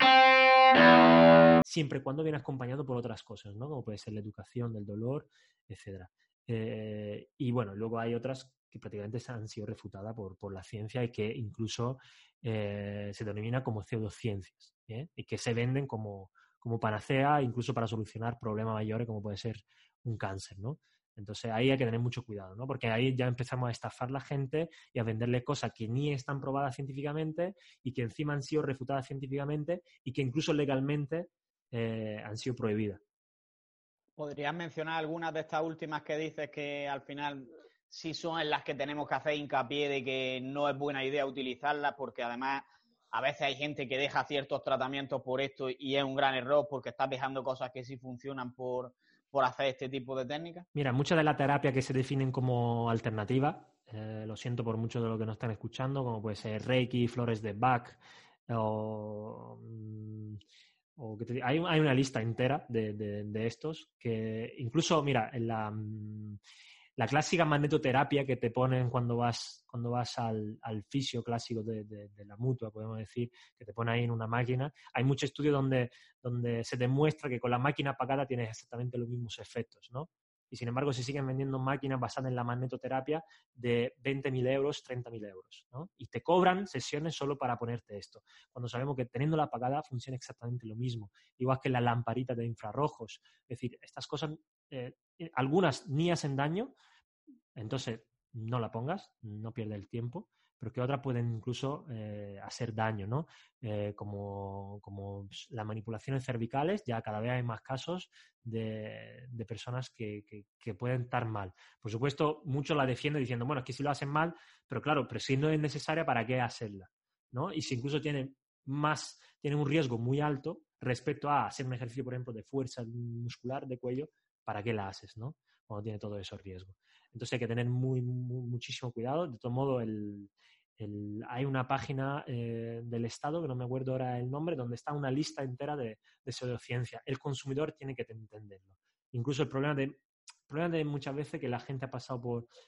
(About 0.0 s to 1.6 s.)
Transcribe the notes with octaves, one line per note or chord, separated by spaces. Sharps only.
C4
E2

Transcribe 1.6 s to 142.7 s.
Siempre y cuando viene acompañado por otras cosas, ¿no? Como puede ser la educación del dolor, etcétera. Eh, y bueno, luego hay otras que prácticamente han sido refutadas por, por la ciencia y que incluso eh, se denomina como pseudociencias ¿eh? y que se venden como, como panacea incluso para solucionar problemas mayores como puede ser un cáncer, ¿no? Entonces ahí hay que tener mucho cuidado, ¿no? Porque ahí ya empezamos a estafar a la gente y a venderle cosas que ni están probadas científicamente y que encima han sido refutadas científicamente y que incluso legalmente han sido prohibidas. ¿Podrías mencionar algunas de estas últimas que dices que al final sí son en las que tenemos que hacer hincapié de que no es buena idea utilizarlas porque además a veces hay gente que deja ciertos tratamientos por esto y es un gran error porque estás dejando cosas que sí funcionan por, por hacer este tipo de técnicas? Mira, muchas de la terapia que se definen como alternativa, eh, lo siento por muchos de los que nos están escuchando, como puede ser Reiki, flores de Bach, o, hay, una lista entera de, estos que incluso, mira, en la, mm, la clásica magnetoterapia que te ponen cuando vas, cuando vas al, fisio clásico de, de, la mutua, podemos decir, que te pone ahí en una máquina. Hay muchos estudios donde, donde se demuestra que con la máquina apagada tienes exactamente los mismos efectos, ¿no? Y sin embargo se siguen vendiendo máquinas basadas en la magnetoterapia de 20.000 euros, 30.000 euros, ¿no? Y te cobran sesiones solo para ponerte esto, cuando sabemos que teniendo la apagada funciona exactamente lo mismo, igual que la lamparita de infrarrojos. Es decir, estas cosas, eh, algunas ni hacen daño, entonces no la pongas, no pierde el tiempo, pero que otras pueden incluso eh, hacer daño, ¿no? Eh, como, como las manipulaciones cervicales, ya cada vez hay más casos de, personas que, pueden estar mal. Por supuesto, muchos la defienden diciendo, bueno, es que si lo hacen mal, pero claro, pero si no es necesaria, ¿para qué hacerla? ¿no? Y si incluso tiene más, tiene un riesgo muy alto respecto a hacer un ejercicio, por ejemplo, de fuerza muscular de cuello, ¿para qué la haces, no? Cuando tiene todo esos riesgos. Entonces hay que tener muchísimo cuidado. De todo modo, hay una página eh, del Estado, que no me acuerdo ahora el nombre, donde está una lista entera de, pseudociencia. El consumidor tiene que entenderlo. Incluso el problema de, muchas veces que la gente ha pasado por,